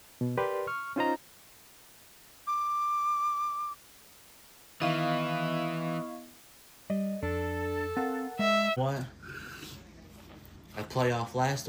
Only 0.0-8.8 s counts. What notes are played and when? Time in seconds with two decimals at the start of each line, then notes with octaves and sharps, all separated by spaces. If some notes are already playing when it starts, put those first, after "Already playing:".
0.21 B2
0.37 G4 A#4 B4 D5 C6
0.67 C#6 F6
0.96 C#4 D#4 F4 C5 D#5 A#5
2.47 D6
4.81 D#3 E3 B3 E4 D#5 F5 C#6 D#6
6.90 G3 D5 D#5
7.23 F2 D4 A4
7.97 C4 A#4 F5 F#5
8.39 G#3 D#5 E5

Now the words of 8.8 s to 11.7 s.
what? A playoff last